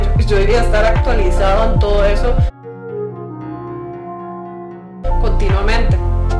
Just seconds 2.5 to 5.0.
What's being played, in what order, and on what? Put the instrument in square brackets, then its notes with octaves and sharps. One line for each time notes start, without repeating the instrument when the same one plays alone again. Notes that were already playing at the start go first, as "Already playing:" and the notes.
Already playing: [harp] B2 C#4
[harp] F#3 [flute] A#4
[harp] B2 [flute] G#4
[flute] F4
[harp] B2
[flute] D#4
[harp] C#2
[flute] F4
[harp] C#2
F#3
C#4
B3
F#3